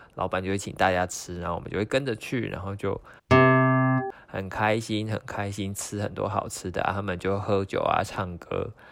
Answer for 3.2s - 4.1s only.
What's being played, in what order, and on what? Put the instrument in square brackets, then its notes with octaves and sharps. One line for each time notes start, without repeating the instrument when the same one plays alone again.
[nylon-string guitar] C3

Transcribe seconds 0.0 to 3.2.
老板就会请大家吃，然后我们就会跟着去，然后就